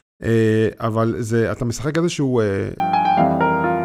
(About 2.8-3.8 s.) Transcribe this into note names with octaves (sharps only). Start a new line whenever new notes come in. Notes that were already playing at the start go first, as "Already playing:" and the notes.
Already playing: G2 F3 G5
G#5
G5
F2 E3 G3 F5
A#4
F4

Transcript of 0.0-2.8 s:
אה, אבל זה, אתה משחק איזשהו אה,